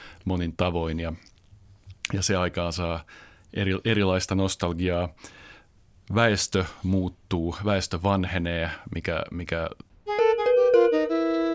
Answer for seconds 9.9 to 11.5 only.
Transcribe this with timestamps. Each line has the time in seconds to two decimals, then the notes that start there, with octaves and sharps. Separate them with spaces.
10.06 G#4
10.19 A4 A#4
10.37 G#4
10.46 B4
10.55 G4
10.73 F4 A#4
10.91 D#4
11.09 E4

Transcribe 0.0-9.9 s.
monin tavoin ja, ja se aikaa saa eri, erilaista nostalgiaa. Väestö muuttuu, väestö vanhenee, mikä, mikä